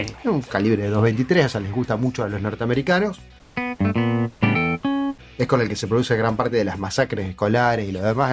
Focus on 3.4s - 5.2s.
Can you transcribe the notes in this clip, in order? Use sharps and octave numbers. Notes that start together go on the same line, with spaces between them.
B3
G2 A3
A#2 B3
A2 C#3 G3 B3 D4 G4
E2 A4 G5
C#4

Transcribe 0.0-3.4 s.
Es un calibre de 223, o sea, les gusta mucho a los norteamericanos.